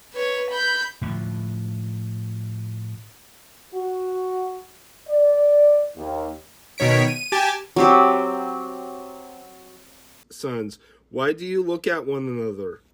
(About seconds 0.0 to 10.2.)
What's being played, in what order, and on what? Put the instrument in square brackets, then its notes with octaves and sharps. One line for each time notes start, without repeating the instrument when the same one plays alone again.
[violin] B4 C#5
B5 G6
[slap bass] A2 D3 F3
[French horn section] F#4
D5
D#2
[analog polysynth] B2 D#3 C#5 B6 D7
D#7
G4 G#5 A5 A6
[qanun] F#3 C4 G4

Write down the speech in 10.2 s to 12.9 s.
sons, Why do you look at one another?